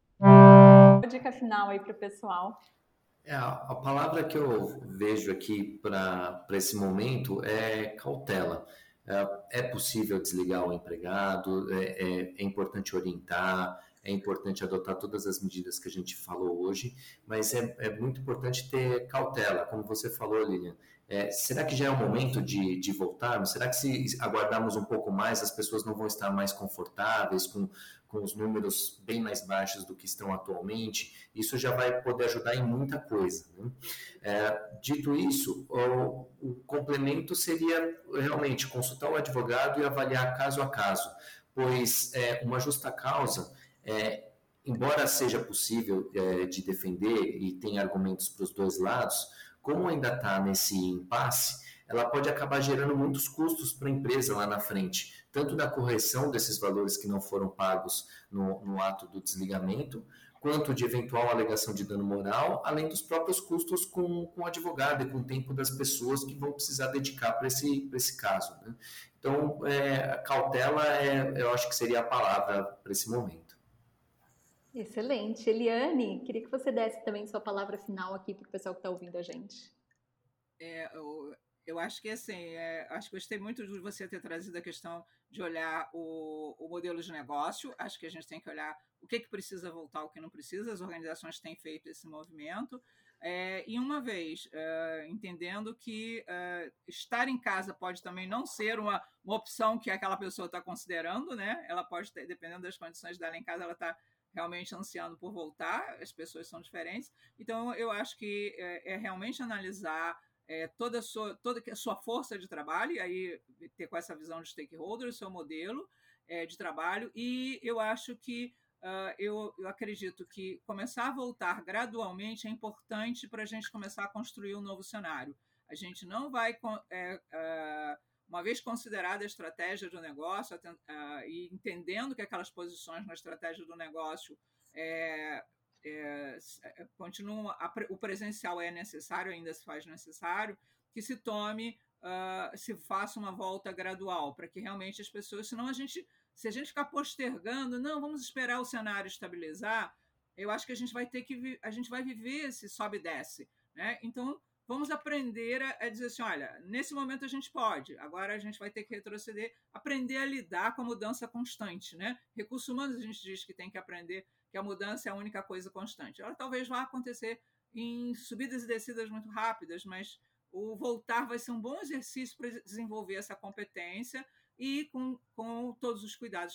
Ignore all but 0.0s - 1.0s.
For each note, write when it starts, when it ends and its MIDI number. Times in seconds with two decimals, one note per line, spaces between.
0.22 0.95 48
0.22 0.95 55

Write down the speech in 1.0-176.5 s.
a dica final aí para o pessoal? É, a palavra que eu vejo aqui para esse momento é cautela. É, é possível desligar o empregado, é, é, é importante orientar, é importante adotar todas as medidas que a gente falou hoje, mas é, é muito importante ter cautela, como você falou, Lilian. É, será que já é o momento de, de voltarmos? Será que se aguardarmos um pouco mais, as pessoas não vão estar mais confortáveis com, com os números bem mais baixos do que estão atualmente? Isso já vai poder ajudar em muita coisa. Né? É, dito isso, o, o complemento seria realmente consultar o advogado e avaliar caso a caso, pois é, uma justa causa é, embora seja possível é, de defender e tem argumentos para os dois lados, como ainda está nesse impasse, ela pode acabar gerando muitos custos para a empresa lá na frente, tanto da correção desses valores que não foram pagos no, no ato do desligamento, quanto de eventual alegação de dano moral, além dos próprios custos com, com o advogado e com o tempo das pessoas que vão precisar dedicar para esse, esse caso. Né? Então, é, cautela, é, eu acho que seria a palavra para esse momento. Excelente. Eliane, queria que você desse também sua palavra final aqui para o pessoal que está ouvindo a gente. É, eu, eu acho que assim, é, acho que gostei muito de você ter trazido a questão de olhar o, o modelo de negócio. Acho que a gente tem que olhar o que, que precisa voltar, o que não precisa. As organizações têm feito esse movimento. É, e uma vez é, entendendo que é, estar em casa pode também não ser uma, uma opção que aquela pessoa está considerando, né? Ela pode ter, dependendo das condições dela em casa, ela está realmente ansiando por voltar, as pessoas são diferentes. Então, eu acho que é, é realmente analisar é, toda, a sua, toda a sua força de trabalho, e aí ter com essa visão de stakeholder, o seu modelo é, de trabalho, e eu acho que Uh, eu, eu, acredito que começar a voltar gradualmente é importante para a gente começar a construir um novo cenário. A gente não vai é, uh, uma vez considerada a estratégia do negócio uh, e entendendo que aquelas posições na estratégia do negócio é, é, é continuam, o presencial é necessário, ainda se faz necessário, que se tome, uh, se faça uma volta gradual, para que realmente as pessoas, senão a gente, se a gente ficar postergando, não, vamos esperar o cenário estabilizar, eu acho que a gente vai ter que, a gente vai viver esse sobe e desce, né? Então, vamos aprender a, a, dizer assim: olha, nesse momento a gente pode, agora a gente vai ter que retroceder, aprender a lidar com a mudança constante. Né? Recursos humanos a gente diz que tem que aprender que a mudança é a única coisa constante. Ela talvez vá acontecer em subidas e descidas muito rápidas, mas o voltar vai ser um bom exercício para desenvolver essa competência e com, com todos os cuidados